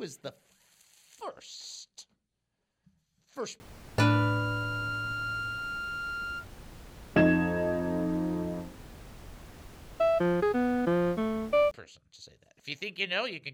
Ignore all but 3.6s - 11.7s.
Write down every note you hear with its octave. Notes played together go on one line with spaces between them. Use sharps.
A2 D4 B4 F6
F2 D#4 G#6 E7
E5
F3
G#4
B3
F3
A3
D5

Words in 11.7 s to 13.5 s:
person to say that. If you think you know, you can